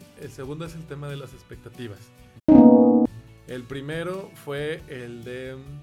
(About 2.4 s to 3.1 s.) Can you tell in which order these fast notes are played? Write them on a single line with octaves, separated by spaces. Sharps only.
D#4 C#4 B3 A#3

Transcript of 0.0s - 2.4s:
El segundo es el tema de las expectativas.